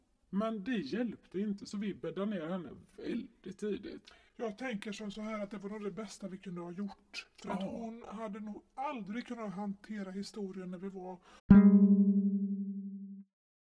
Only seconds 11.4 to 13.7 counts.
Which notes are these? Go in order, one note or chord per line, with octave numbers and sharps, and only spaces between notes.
G3 G#3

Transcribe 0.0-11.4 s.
Men det hjälpte inte så vi bäddade ner henne väldigt tidigt. Jag tänker som så här att det var nog det bästa vi kunde ha gjort. För att Ja. hon hade nog aldrig kunnat hantera historien när vi var